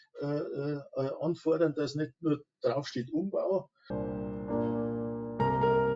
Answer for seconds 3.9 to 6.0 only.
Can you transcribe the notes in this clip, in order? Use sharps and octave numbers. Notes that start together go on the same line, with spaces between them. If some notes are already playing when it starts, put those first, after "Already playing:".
Already playing: C2 A#2 A#3 D4 C5
A#2 A#3 D4
C2 C3 A#3 A#4 A#5
A#4 A#5